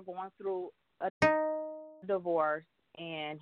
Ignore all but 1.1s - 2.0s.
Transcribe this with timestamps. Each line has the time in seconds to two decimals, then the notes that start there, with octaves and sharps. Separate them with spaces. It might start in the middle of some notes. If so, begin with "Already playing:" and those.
1.22 D#4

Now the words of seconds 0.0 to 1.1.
going through a